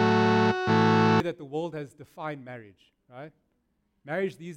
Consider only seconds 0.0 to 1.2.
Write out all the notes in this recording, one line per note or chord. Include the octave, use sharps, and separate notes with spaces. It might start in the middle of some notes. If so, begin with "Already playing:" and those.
Already playing: A2 F#3 A3 F#4
A2 E3 A3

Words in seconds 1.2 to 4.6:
that the world has defined marriage, right? Marriage these